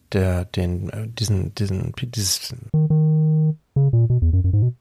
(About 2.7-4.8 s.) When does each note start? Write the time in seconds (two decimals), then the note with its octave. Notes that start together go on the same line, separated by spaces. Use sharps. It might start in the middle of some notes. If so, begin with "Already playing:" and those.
2.74 D#3
2.90 D#3
3.76 C#3
3.93 A#2
4.10 B2
4.22 E2
4.33 F#2
4.44 F#2
4.53 G#2
4.62 B2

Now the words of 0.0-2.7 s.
der, den, äh, diesen, diesen, dieses,